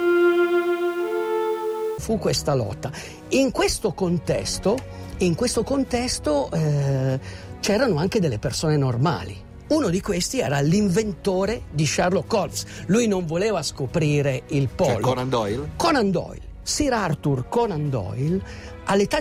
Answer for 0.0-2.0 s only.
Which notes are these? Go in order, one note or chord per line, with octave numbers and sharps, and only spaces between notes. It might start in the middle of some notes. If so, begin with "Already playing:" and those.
Already playing: F4
A4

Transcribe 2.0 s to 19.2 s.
fu questa lotta. In questo contesto, in questo contesto eh, c'erano anche delle persone normali. Uno di questi era l'inventore di Sherlock Holmes. Lui non voleva scoprire il polo. Cioè Conan Doyle? Conan Doyle. Sir Arthur Conan Doyle, all'età